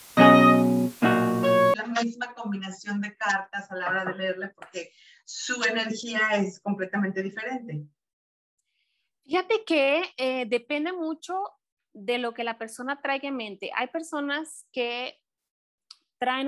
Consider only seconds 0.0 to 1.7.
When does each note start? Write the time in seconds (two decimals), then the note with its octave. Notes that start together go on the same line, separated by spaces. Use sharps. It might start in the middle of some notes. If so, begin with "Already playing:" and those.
0.17 B2 F#3 C#4 G#4 D#5
1.02 B1 A#2 A#3 D#4 F#4
1.43 C#5